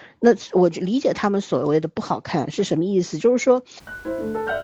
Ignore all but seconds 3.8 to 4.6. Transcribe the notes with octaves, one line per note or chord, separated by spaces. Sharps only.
F#6
E4 C5
D3 A3
A4
D5 E5 F#5 F6 G6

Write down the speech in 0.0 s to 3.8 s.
那我就理解他们所谓的不好看是什么意思，就是说